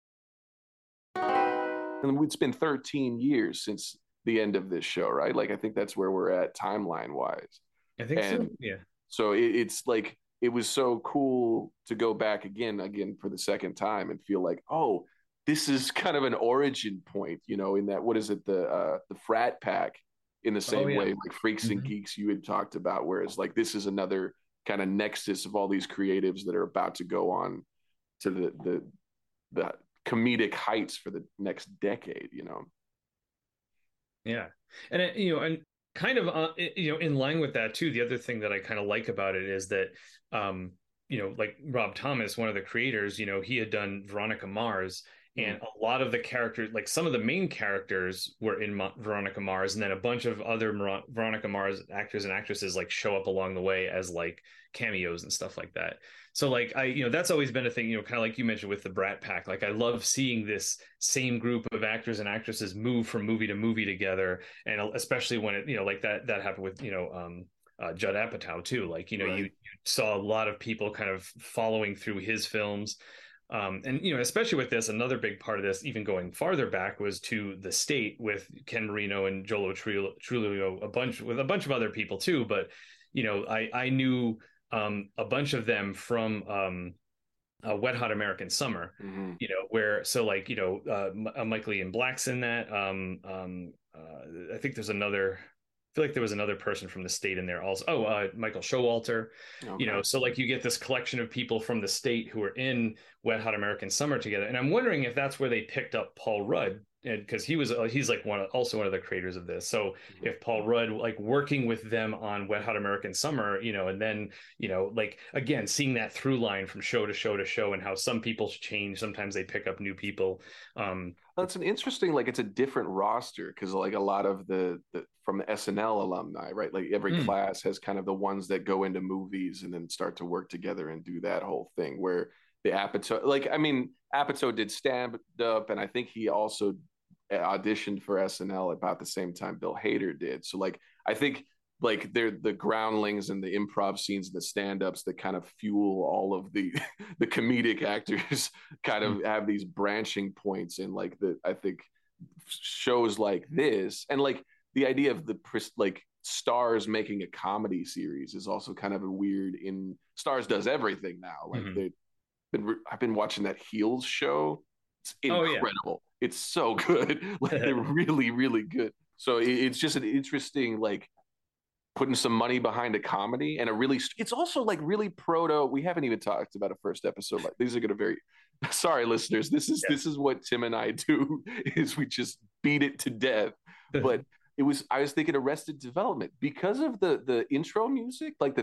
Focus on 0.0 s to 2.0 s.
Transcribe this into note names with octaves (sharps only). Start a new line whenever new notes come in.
F#4
D#4
C4
B4